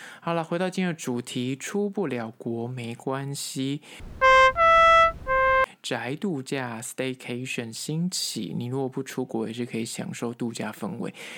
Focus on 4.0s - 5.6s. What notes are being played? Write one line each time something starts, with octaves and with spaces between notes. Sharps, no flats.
C5
E5
C5